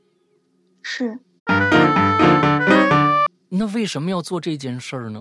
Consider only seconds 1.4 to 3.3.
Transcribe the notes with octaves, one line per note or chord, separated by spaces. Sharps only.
G2 A#4
B4
D3 F3 A#3 D#4 A#4
A4
G2
D3 F3 A#3 D#4
D3 A4
B4
G3 C4 D#4
C#5
D3 D5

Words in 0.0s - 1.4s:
是。